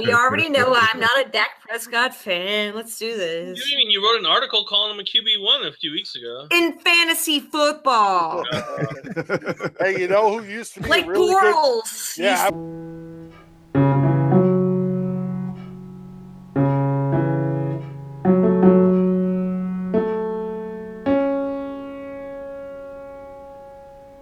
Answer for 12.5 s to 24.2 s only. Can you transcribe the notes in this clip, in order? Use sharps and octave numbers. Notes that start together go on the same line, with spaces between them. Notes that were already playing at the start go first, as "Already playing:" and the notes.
Already playing: E3
C#3
C#3
E3
F#3
C#3
E3
F#3
A3
F#3
A3
C#4